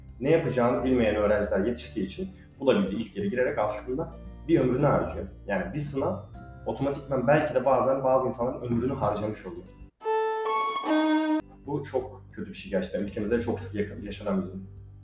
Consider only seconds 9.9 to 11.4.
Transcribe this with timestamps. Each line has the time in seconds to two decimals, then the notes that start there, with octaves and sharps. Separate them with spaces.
10.03 A4
10.48 C#6
10.87 D#4